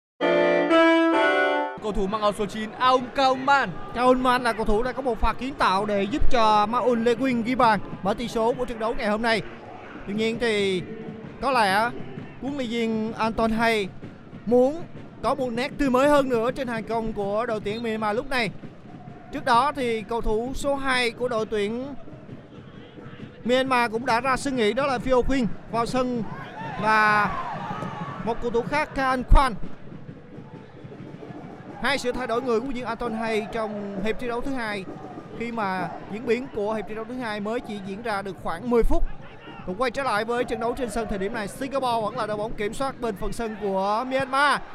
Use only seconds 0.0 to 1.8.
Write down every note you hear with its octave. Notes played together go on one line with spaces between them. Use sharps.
F3 A3 B3 C4 D4
E4
D4 F#4 G4 C5 E5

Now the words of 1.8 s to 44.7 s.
cầu thủ mang áo số 9 Aum Kauman. Kaunman là cầu thủ đã có một pha kiến tạo để giúp cho Maun Lewin ghi bàn mở tỷ số của trận đấu ngày hôm nay. Tuy nhiên thì có lẽ huấn luyện viên Anton Hay muốn có một nét tươi mới hơn nữa trên hàng công của đội tuyển Myanmar lúc này. Trước đó thì cầu thủ số 2 của đội tuyển Myanmar cũng đã ra sân nghỉ đó là Phil Quinn vào sân và một cầu thủ khác, Khan Kwan hai sự thay đổi người của viên Anton Hay trong hiệp thi đấu thứ hai khi mà diễn biến của hiệp thi đấu thứ hai mới chỉ diễn ra được khoảng 10 phút cũng quay trở lại với trận đấu trên sân thời điểm này Singapore vẫn là đội bóng kiểm soát bên phần sân của Myanmar